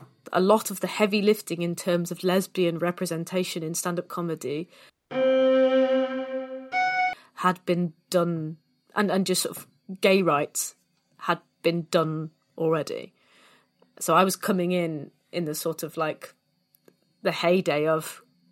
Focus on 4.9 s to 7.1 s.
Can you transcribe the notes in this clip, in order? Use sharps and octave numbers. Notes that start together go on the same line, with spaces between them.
C4
F#5